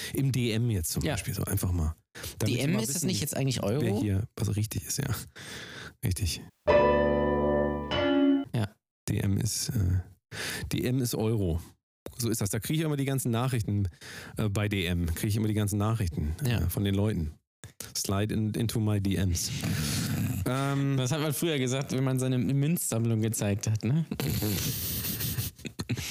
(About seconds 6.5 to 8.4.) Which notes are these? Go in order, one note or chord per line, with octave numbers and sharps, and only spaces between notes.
D2 B3 A4 B4 D5 B5
C#4 D4 F4 F#7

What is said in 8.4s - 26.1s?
Ja. DM ist, äh, DM ist Euro. So ist das. Da kriege ich immer die ganzen Nachrichten äh, bei DM. Kriege ich immer die ganzen Nachrichten Ja. äh, von den Leuten. Slide in, into my DMs. ähm, Das hat man früher gesagt, wenn man seine Münzsammlung gezeigt hat, ne?